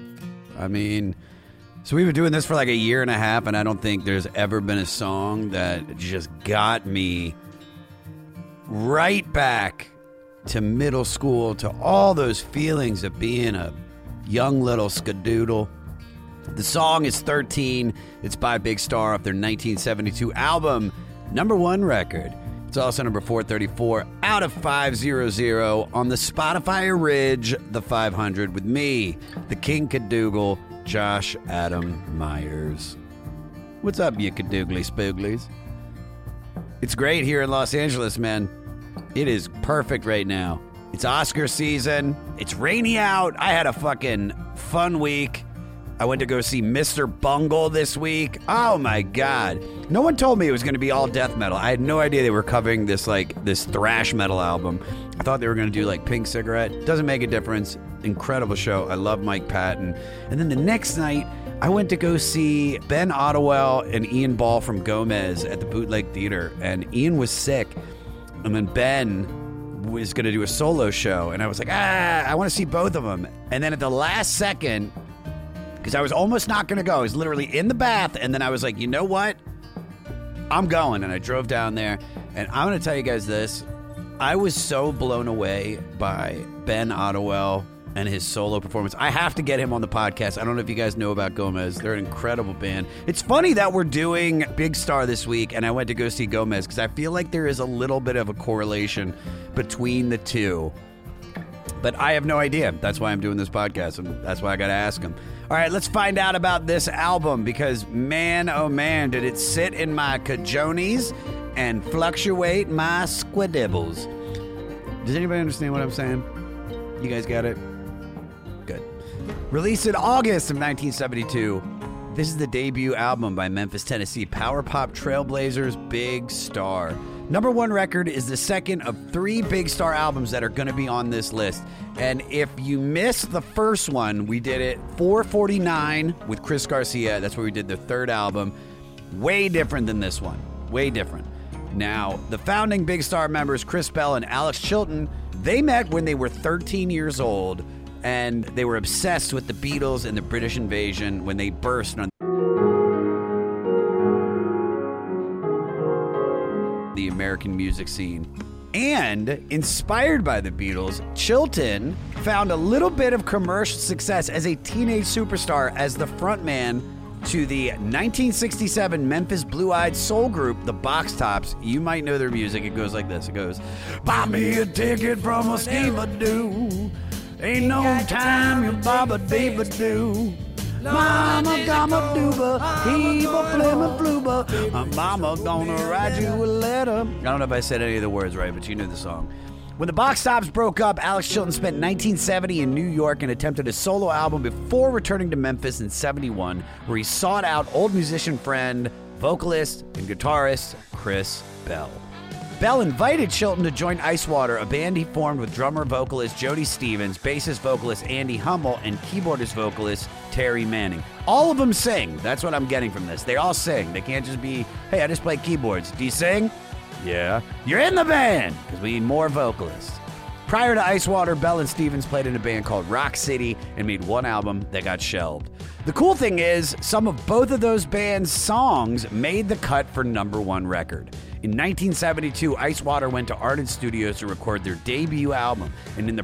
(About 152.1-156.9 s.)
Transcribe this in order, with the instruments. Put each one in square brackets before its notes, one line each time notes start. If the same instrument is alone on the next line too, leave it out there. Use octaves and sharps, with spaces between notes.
[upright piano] F3 F#4
F#4 A#4
G#2 G#4
G#4
D#4
G#3
F#3 A#4
G#4
F#4
G#2
G#4
F4
C#4
F#3
D#3 G#4
C5
D#3 F#4 A#4
C#4 G#4 C5
G#3